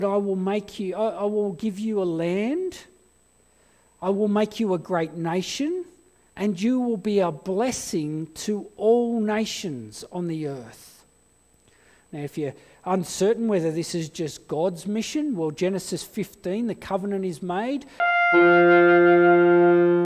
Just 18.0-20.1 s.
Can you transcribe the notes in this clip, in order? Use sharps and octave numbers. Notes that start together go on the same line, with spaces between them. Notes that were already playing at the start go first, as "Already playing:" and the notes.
Already playing: F5
F3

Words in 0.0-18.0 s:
I will make you, I, I will give you a land, I will make you a great nation, and you will be a blessing to all nations on the earth. Now, if you uncertain whether this is just God's mission. Well, Genesis 15, the covenant is made,